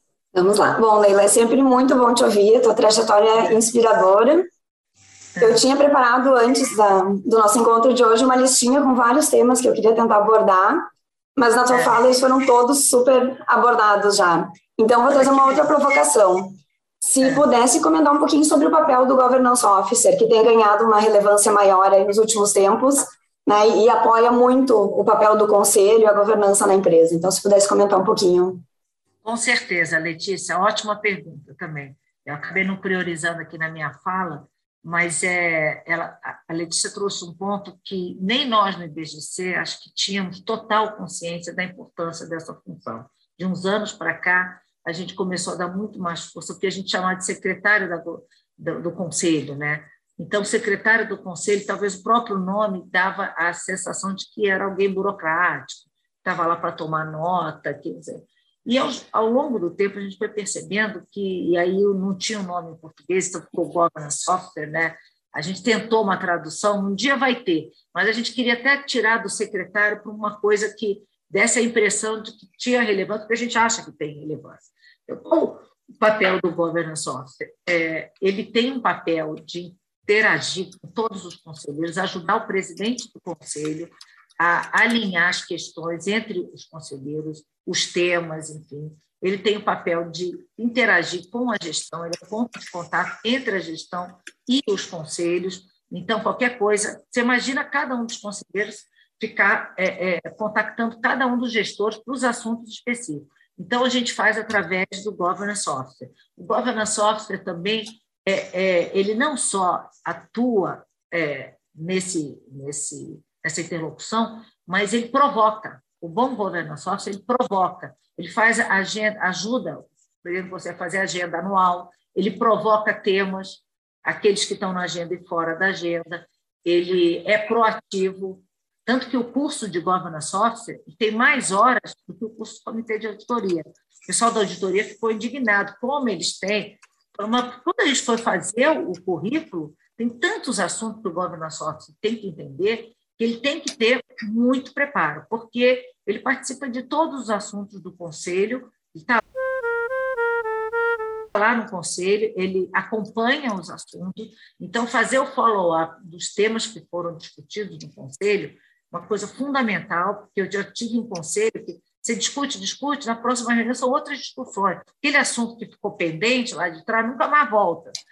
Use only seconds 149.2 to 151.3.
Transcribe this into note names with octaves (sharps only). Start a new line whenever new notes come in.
C5
A#4
C5
A#4
A4
A#4
A4